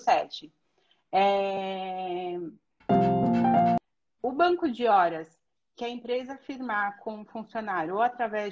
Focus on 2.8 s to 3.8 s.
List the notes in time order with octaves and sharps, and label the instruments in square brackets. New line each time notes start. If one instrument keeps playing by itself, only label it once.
[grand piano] C2 C3 F3 F5
A#1 A#2 F3
G5
A#2 F3 F5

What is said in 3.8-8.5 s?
O banco de horas que a empresa firmar com o funcionário, ou através